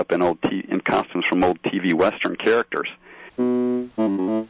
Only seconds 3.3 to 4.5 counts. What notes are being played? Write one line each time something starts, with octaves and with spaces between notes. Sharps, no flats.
B2
A2
G2
F#2
A2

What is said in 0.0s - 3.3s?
up in old t- in costumes from old TV western characters